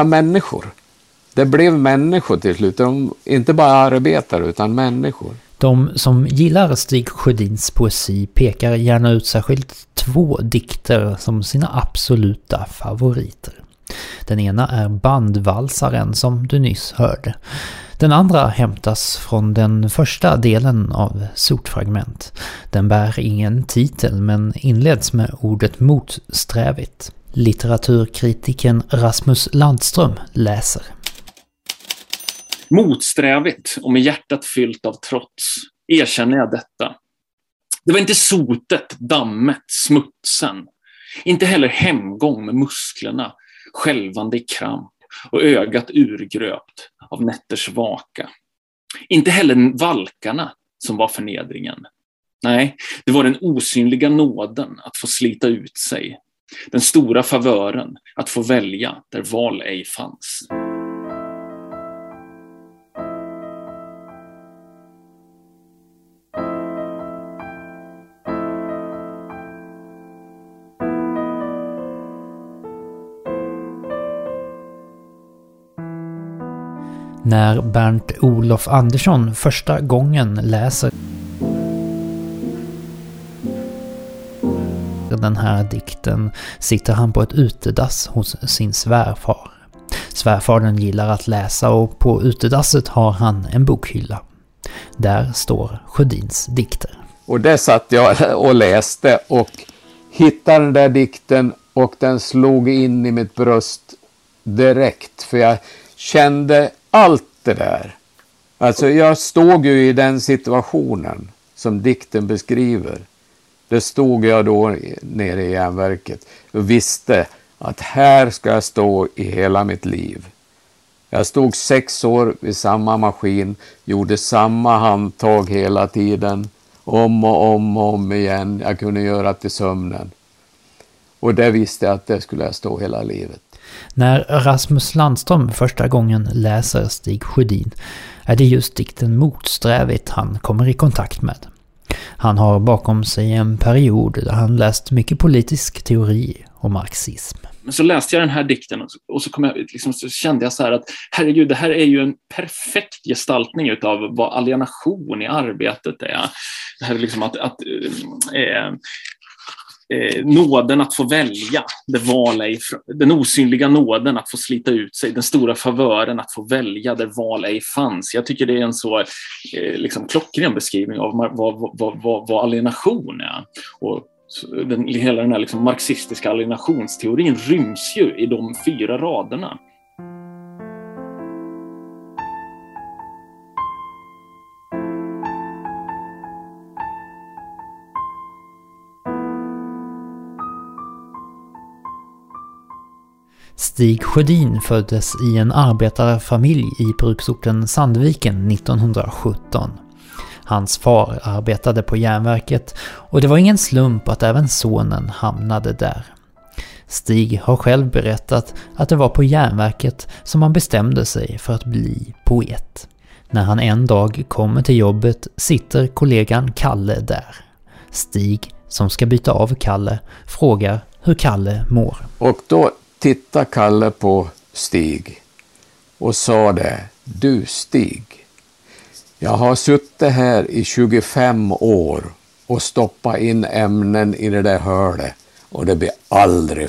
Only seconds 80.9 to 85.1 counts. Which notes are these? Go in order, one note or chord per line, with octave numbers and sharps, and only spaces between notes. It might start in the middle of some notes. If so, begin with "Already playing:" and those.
Already playing: F2 E3 A3 D4 A4
C3 E3 A3 E4 A4
E3 A#3 F4
A#2 G3 C4
F2 C3 G3 A#3 F4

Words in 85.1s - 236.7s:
den här dikten sitter han på ett utedass hos sin svärfar. Svärfadern gillar att läsa och på utedasset har han en bokhylla. Där står Sjödins dikter. Och där satt jag och läste och hittade den där dikten och den slog in i mitt bröst direkt. För jag kände allt det där. Alltså jag stod ju i den situationen som dikten beskriver. Det stod jag då nere i järnverket och visste att här ska jag stå i hela mitt liv. Jag stod sex år vid samma maskin, gjorde samma handtag hela tiden, om och om och om igen. Jag kunde göra till sömnen. Och det visste jag att det skulle jag stå hela livet. När Rasmus Landström första gången läser Stig Sjödin är det just dikten Motsträvigt han kommer i kontakt med. Han har bakom sig en period där han läst mycket politisk teori och marxism. Men så läste jag den här dikten och så, kom jag, liksom, så kände jag så här att herregud, det här är ju en perfekt gestaltning av vad alienation i arbetet är. Det här är liksom att, att äh, eh, nåden att få välja, det val ej, den osynliga nåden att få slita ut sig, den stora favören att få välja där val ej fanns. Jag tycker det är en så eh, liksom, klockren beskrivning av vad, vad, vad, vad alienation är. Och den, hela den här liksom marxistiska alienationsteorin ryms ju i de fyra raderna. Stig Sjödin föddes i en arbetarfamilj i bruksorten Sandviken 1917. Hans far arbetade på järnverket och det var ingen slump att även sonen hamnade där. Stig har själv berättat att det var på järnverket som han bestämde sig för att bli poet. När han en dag kommer till jobbet sitter kollegan Kalle där. Stig, som ska byta av Kalle, frågar hur Kalle mår. Och då tittade Kalle på Stig och sa det. Du Stig, jag har suttit här i 25 år och stoppat in ämnen i det där hörnet och det blir aldrig